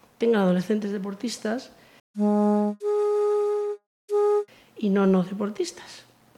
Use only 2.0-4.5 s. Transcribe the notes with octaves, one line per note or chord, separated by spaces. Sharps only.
G#3
G#4
G#4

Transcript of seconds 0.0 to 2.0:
tengan adolescentes deportistas